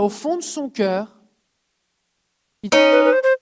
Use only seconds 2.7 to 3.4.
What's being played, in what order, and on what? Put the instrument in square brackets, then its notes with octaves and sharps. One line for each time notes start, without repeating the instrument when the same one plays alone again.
[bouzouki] C#4 D#4
[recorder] B4
B4
C5
C5